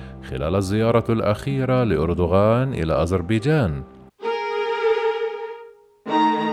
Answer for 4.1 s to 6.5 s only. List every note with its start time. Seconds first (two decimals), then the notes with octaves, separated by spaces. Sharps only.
4.21 G#4 A#4
6.07 D#3 A3 A#5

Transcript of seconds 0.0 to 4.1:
خلال الزيارة الأخيرة لأردوغان إلى أذربيجان